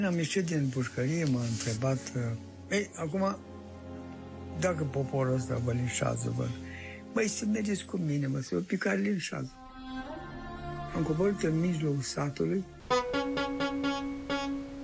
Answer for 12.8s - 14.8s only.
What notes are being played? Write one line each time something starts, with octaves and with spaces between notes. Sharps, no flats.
B3
C#4
C#4
C#4
C#4
C#4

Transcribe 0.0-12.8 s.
am ieșit din pușcărie, m-a întrebat, ei, acum, dacă poporul ăsta vă linșează, vă, mai să mergeți cu mine, mă, să vă pe care linșează. Am coborât în mijlocul satului,